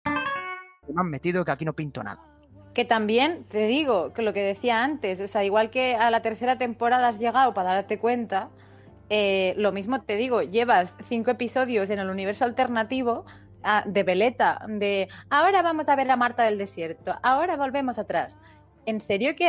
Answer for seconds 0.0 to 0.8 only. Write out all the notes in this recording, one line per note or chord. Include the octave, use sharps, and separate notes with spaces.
D4
C5
C#5
F#4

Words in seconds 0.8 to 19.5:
que me han metido, que aquí no pinto nada. Que también te digo que lo que decía antes, o sea, igual que a la tercera temporada has llegado para darte cuenta, eh, lo mismo te digo, llevas cinco episodios en el universo alternativo ah, de veleta, de ahora vamos a ver a Marta del desierto, ahora volvemos atrás. ¿En serio que